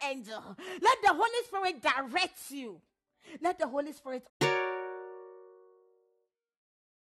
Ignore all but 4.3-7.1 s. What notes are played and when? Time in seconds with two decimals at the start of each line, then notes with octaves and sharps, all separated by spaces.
4.41 F#4 A#4 C#5 D5